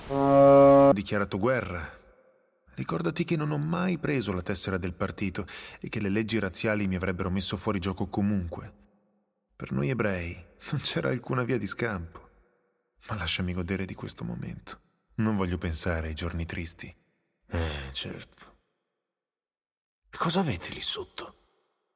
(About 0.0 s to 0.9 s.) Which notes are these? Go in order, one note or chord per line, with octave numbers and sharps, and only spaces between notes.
C#3